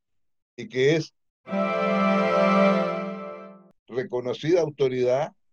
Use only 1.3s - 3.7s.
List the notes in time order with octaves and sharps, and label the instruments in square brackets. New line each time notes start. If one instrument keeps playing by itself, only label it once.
[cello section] F3 G3 A4 C5 D5 E5